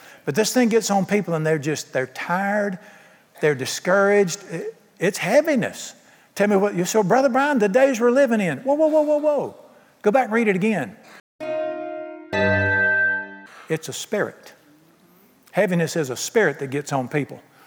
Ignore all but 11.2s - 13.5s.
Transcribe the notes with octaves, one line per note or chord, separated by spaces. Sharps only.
D#4 F4
G2 D#5 A5 G6 B6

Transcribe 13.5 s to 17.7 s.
It's a spirit. Heaviness is a spirit that gets on people.